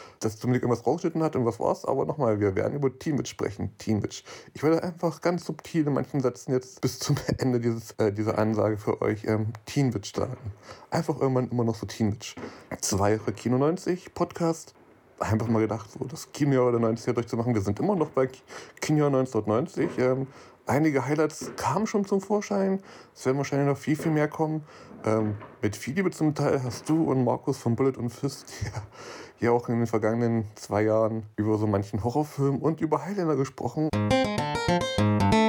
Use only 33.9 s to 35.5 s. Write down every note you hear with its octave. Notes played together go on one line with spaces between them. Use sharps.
G#2
C4
G#3
D3
A#4
F3
C5
G#2
G2
A3